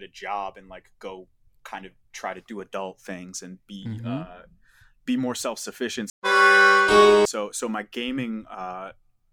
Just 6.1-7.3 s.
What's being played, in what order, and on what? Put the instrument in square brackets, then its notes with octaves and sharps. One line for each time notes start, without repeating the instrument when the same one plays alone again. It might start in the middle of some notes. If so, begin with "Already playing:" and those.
[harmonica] G3 B4 C#5
[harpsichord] G#3 D#4 [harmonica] F#4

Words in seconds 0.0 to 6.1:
a job and like go kind of try to do adult things and be, mm-hmm. uh, be more self sufficient.